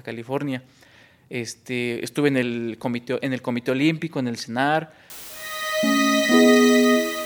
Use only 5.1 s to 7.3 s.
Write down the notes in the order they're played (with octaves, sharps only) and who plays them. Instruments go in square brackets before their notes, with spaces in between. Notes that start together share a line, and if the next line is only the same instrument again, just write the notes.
[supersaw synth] D#5 B6
[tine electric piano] A3 C#4
B3 E4 G#4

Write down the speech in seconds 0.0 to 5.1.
California. Este, estuve en el, comité, en el Comité Olímpico, en el CENAR,